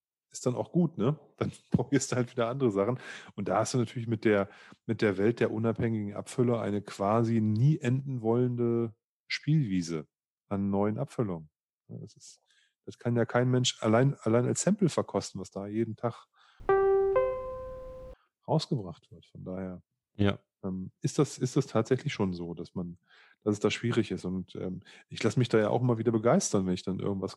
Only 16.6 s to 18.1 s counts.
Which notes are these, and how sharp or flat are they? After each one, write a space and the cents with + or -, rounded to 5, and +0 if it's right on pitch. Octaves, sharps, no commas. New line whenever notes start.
G4 -10
C5 -25